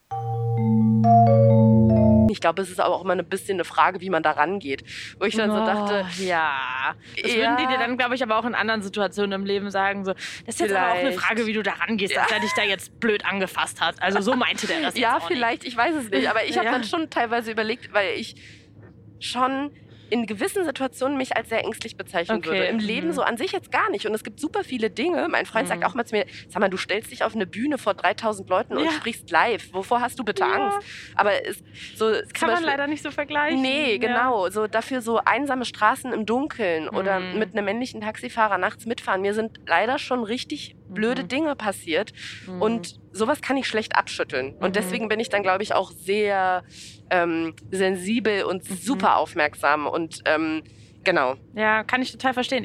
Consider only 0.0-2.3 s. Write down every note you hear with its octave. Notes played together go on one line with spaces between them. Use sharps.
A#2 G5
A#2
A3
A#2
A#2 F5
A#2 C#5
A3
F2
E5
A3 D#5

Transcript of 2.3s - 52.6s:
Ich glaube, es ist aber auch immer ein bisschen eine Frage, wie man da rangeht. Wo ich dann oh, so dachte, ja. Das ja. würden die dir dann, glaube ich, aber auch in anderen Situationen im Leben sagen, so, das ist jetzt aber auch eine Frage, wie du da rangehst, ja. dass er dich da jetzt blöd angefasst hat. Also so meinte der das Ja, vielleicht, nicht. ich weiß es nicht. Aber ich habe dann schon teilweise überlegt, weil ich schon in gewissen Situationen mich als sehr ängstlich bezeichnen okay. würde. Im Leben mhm. so an sich jetzt gar nicht. Und es gibt super viele Dinge. Mein Freund mhm. sagt auch mal zu mir, sag mal, du stellst dich auf eine Bühne vor 3000 Leuten ja. und sprichst live. Wovor hast du bitte ja. Angst? Aber es, so das kann Beispiel, man leider nicht so vergleichen. Nee, genau. Ja. So dafür so einsame Straßen im Dunkeln mhm. oder mit einem männlichen Taxifahrer nachts mitfahren. Mir sind leider schon richtig blöde mhm. Dinge passiert. Mhm. Und sowas kann ich schlecht abschütteln. Und mhm. deswegen bin ich dann, glaube ich, auch sehr ähm, sensibel und mhm. super aufmerksam und ähm, Genau. Ja, kann ich total verstehen.